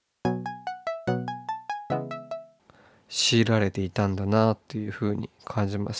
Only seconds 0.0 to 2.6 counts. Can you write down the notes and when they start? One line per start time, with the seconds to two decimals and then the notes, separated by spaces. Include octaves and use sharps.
0.25 B2 F#3 B3 G#5
0.46 G#5
0.67 F#5
0.87 E5
1.07 B2 F#3 B3 F#5
1.28 G#5
1.49 A5
1.70 G#5
1.90 C#3 E3 G#3 B3 E5
2.11 E5
2.31 E5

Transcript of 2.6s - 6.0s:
強いられていたんだなっていうふうに感じます。